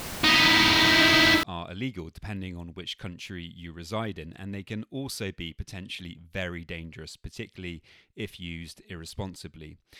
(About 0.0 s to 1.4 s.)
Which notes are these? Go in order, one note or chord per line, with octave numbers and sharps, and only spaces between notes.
D#4 E4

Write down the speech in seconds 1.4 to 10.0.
are illegal depending on which country you reside in, and they can also be potentially very dangerous, particularly if used irresponsibly.